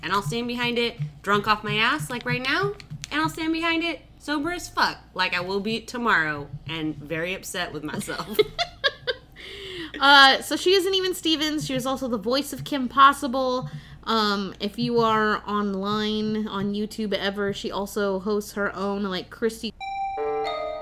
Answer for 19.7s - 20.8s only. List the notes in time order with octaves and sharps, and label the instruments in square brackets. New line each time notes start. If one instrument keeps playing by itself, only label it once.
[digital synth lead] G5
[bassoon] D3
[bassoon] D#4 [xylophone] E5 F5 D#6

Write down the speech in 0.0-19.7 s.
And I'll stand behind it drunk off my ass like right now, and I'll stand behind it sober as fuck like I will be tomorrow and very upset with myself. Uh, so she isn't even Stevens. She was also the voice of Kim Possible. Um, if you are online on YouTube ever, she also hosts her own like Christy